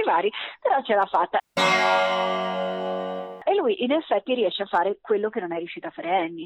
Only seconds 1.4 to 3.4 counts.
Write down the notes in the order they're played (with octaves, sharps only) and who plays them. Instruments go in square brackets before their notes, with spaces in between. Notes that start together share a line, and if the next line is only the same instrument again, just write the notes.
[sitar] F#2 F#3 A#3